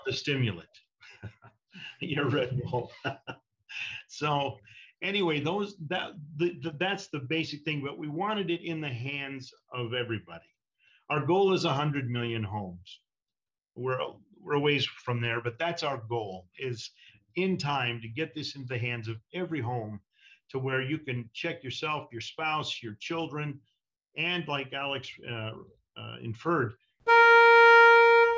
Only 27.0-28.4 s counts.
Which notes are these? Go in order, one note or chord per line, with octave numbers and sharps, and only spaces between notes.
A#4